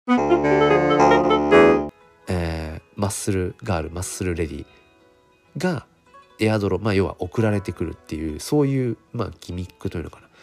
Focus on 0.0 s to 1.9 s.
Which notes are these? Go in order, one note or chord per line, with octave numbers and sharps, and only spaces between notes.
B3
D2
F4
D3
G4
A4
F3 G#4
A4
D2
A#4
D2
A4
E2 G#4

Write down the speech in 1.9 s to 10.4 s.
えー、マッスルガールマッスルレディがエアドロまあ要は送られてくるっていうそういうまあギミックというのかな。